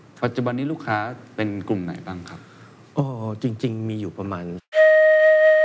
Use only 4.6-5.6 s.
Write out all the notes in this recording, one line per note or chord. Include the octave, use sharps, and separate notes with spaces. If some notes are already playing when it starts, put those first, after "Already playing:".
D#5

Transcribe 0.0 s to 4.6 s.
ปัจจุบันนี้ลูกค้าเป็นกลุ่มไหนบ้างครับๆโอ้จริง ๆ มีอยู่ประมาณ